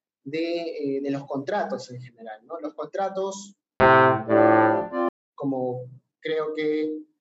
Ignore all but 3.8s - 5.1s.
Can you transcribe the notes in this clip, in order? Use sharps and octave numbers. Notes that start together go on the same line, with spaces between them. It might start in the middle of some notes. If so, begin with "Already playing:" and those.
Already playing: A2 C3 A3 C4
A2 F3 D4 G4 D5
C4 F4 D5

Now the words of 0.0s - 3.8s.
de, de, los contratos en general. ¿no? Los contratos,